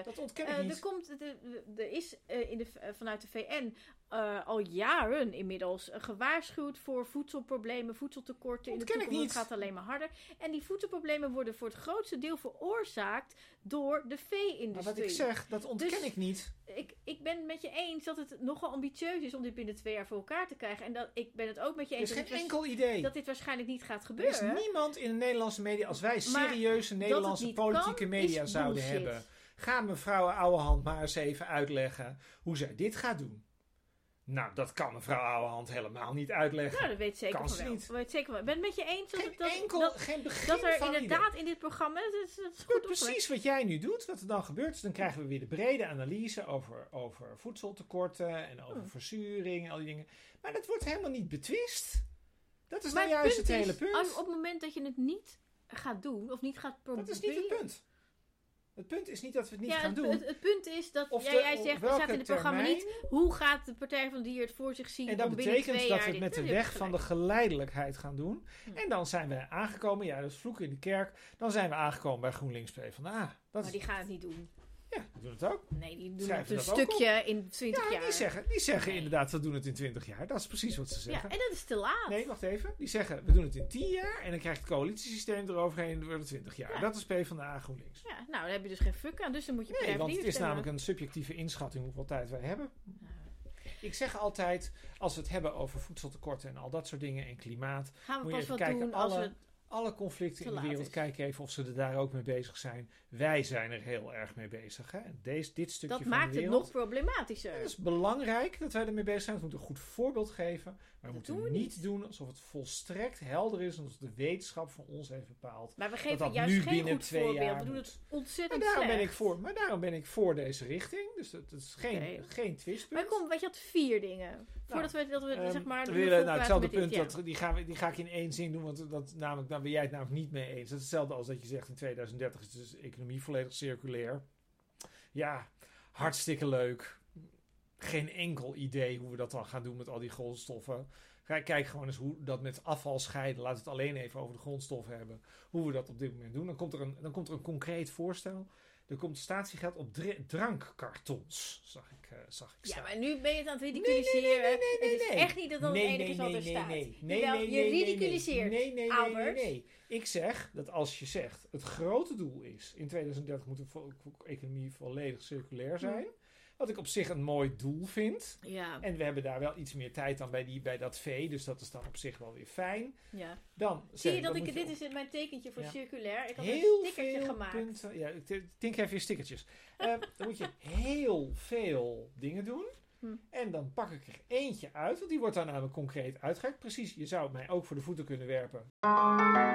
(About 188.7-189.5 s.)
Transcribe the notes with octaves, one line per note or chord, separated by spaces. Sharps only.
G#3
D6
A4
B2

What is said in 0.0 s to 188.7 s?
Dat ontken Eh, ik er, niet. komt, er, er is eh, in de, eh, vanuit de VN eh, al jaren inmiddels gewaarschuwd voor voedselproblemen, voedseltekorten. In de ik toekomst niet. Het gaat alleen maar harder. En die voedselproblemen worden voor het grootste deel veroorzaakt door de Maar vee-industrie. wat ik zeg, dat ontken Dus- ik niet. ik, ik ben het met je eens dat het nogal ambitieus is om dit binnen twee jaar voor elkaar te krijgen. En dat, ik ben het ook met je Er eens is dat, geen enkel idee. dat dit waarschijnlijk niet gaat Er is gebeuren. niemand in de Nederlandse media, als wij serieuze Nederlandse politieke kan, media is zouden bullshit. hebben. Ga mevrouw Ouwehand maar eens even uitleggen hoe zij dit gaat doen. Nou, dat kan mevrouw Ouwehand helemaal niet uitleggen. Nou, dat weet zeker Kan ze wel. niet. Weet zeker wel. Ik ben het met je eens dat, geen dat, enkel, dat, geen begin dat er van inderdaad in dit programma. Dat is, dat is Goed, goed opgemerkt. precies wat jij nu doet, wat er dan gebeurt, is dan krijgen we weer de brede analyse over, over voedseltekorten en over Hmm. verzuring en al die dingen. Maar dat wordt helemaal niet betwist. Dat is Maar nou juist het hele punt. als- op het moment dat je het niet gaat doen, of niet gaat proberen. Dat is niet het punt. Het punt is niet dat we het niet ja, gaan het, doen. Het, het punt is dat jij, zegt, we zaten in het programma termijn. niet. Hoe gaat de Partij van de Dier het voor zich zien En dat betekent twee dat we het met de weg van de geleidelijkheid gaan doen. Hm. En dan zijn we aangekomen, ja, dat is vloeken in de kerk. Dan zijn we aangekomen bij GroenLinks PvdA. Dat Maar is, die gaan het niet doen. Ja, die doen het ook. Nee, die doen Schrijven het een stukje in 20 Ja, jaar. die zeggen, die zeggen Nee. inderdaad, we doen het in 20 jaar. Dat is precies wat ze ja, zeggen. en dat is te laat. Nee, wacht even. Die zeggen, we doen het in 10 jaar. En dan krijgt het coalitiesysteem eroverheen door de 20 jaar. Ja. Dat is PvdA GroenLinks. Ja, nou, dan heb je dus geen fuck aan. Dus dan moet je Nee, van want de het is namelijk een subjectieve inschatting hoeveel tijd wij hebben. Ik zeg altijd, als we het hebben over voedseltekorten en al dat soort dingen en klimaat. Gaan we moet je pas even wat kijken, doen als alle- we... Alle conflicten Te in de wereld, is. kijk even of ze er daar ook mee bezig zijn. Wij zijn er heel erg mee bezig. Hè? Deze, dit stukje Dat van maakt de het wereld. nog problematischer. Het is belangrijk dat wij ermee bezig zijn. We moeten een goed voorbeeld geven. Maar we Dat moeten doen we niet, niet. doen alsof het volstrekt helder is. En alsof de wetenschap voor ons heeft bepaald. Maar we geven dat juist nu geen binnen goed twee voorbeeld. jaar We doen het Maar ontzettend daarom, ben ik voor, maar daarom ben ik voor deze richting. Dus dat, dat is geen, geen twistpunt. Maar kom, weet je wat, vier dingen. Voordat we, dat we Ehm, zeg maar... willen, nou, hetzelfde dit, punt, ja. dat, die, gaan we, die ga ik in één zin doen, want dat, namelijk, daar ben jij het namelijk niet mee eens. Dat is hetzelfde als dat je zegt in 2030 is de economie volledig circulair. Ja, hartstikke leuk. Geen enkel idee hoe we dat dan gaan doen met al die grondstoffen. Kijk, gewoon eens hoe dat met afval scheiden. We het alleen even over de grondstoffen hebben. Hoe we dat op dit moment doen. Dan komt er een, dan komt er een concreet voorstel. Er komt statiegeld op dr- drankkartons, zag ik, eh, zag ik Ja, staan. maar nu ben je het aan het Nee, ridiculiseren. nee, nee, nee, nee, het is echt niet dat dat het enige is wat er staat. Nee, nee, nee, je nee, nee, ridiculiseert, Nee, nee, nee, nee, nee, Albert. nee. Ik zeg dat als je zegt, het grote doel is, in 2030 moet de economie volledig circulair zijn. Wat ik op zich een mooi doel vind. Ja, En we hebben daar wel iets meer tijd dan bij, die, bij dat V, dus dat is dan op zich wel weer fijn. ja. Dan Zie je dat ik, dit is mijn tekentje voor Ja. circulair. Ik had heel een stickertje veel gemaakt. punten. Ja, ik denk even je stickertjes. Eh, dan moet je heel veel dingen doen. Hm. En dan pak ik er eentje uit, want die wordt dan namelijk concreet uitgewerkt. Precies, je zou het mij ook voor de voeten kunnen werpen.